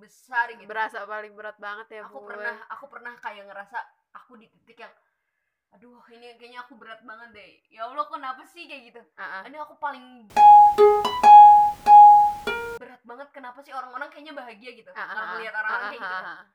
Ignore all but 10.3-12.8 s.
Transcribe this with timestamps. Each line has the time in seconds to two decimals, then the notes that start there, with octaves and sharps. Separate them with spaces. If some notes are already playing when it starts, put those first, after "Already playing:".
10.36 G#5
10.78 G#4
11.05 B5
11.23 G#5
11.86 G#5
12.47 A#4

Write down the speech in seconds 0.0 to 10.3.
besar gitu berasa paling berat banget ya aku pernah aku pernah kayak ngerasa aku di titik yang aduh ini kayaknya aku berat banget deh. Ya allah kenapa sih kayak gitu? Uh -uh. ini aku paling